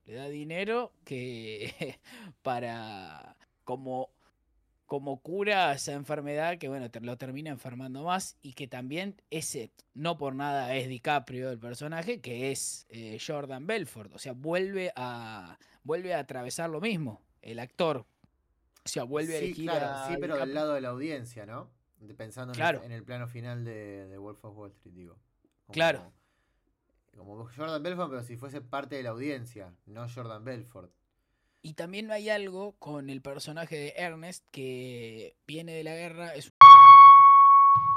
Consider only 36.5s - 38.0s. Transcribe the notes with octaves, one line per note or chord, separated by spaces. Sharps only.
C#6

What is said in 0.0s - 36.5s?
Le da dinero que para como como cura esa enfermedad que, bueno, lo termina enfermando más y que también ese, no por nada es DiCaprio el personaje, que es eh, Jordan Belfort. O sea, vuelve a, vuelve a atravesar lo mismo, el actor. O sea, vuelve a elegir Sí, pero del lado de la audiencia, ¿no? Pensando en, el, plano final de, Wolf of Wall Street, digo. claro. Como Jordan Belfort, pero si fuese parte de la audiencia, no Jordan Belfort. Y también hay algo con el personaje de Ernest que viene de la guerra, es